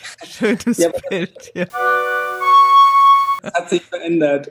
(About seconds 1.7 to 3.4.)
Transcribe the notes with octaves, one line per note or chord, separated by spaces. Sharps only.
F#4 B4 D5 F#5 D6
C#6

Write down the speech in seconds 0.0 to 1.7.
Schönes ja, Bild, ja.